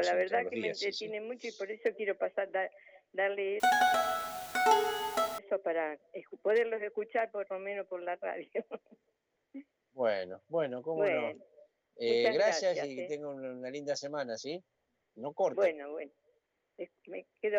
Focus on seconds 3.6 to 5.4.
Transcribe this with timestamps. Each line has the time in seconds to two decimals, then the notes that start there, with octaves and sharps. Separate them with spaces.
3.63 F#5
3.72 G#5
3.81 F#5
3.94 E5
4.55 F#5
4.66 A4
4.71 G#4
5.17 E5